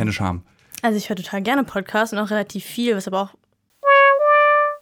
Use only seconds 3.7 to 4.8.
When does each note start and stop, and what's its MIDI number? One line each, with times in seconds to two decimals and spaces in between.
3.85 4.15 73
4.19 4.74 74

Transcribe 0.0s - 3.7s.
keine Scham. Also ich höre total gerne Podcasts und auch relativ viel, was aber auch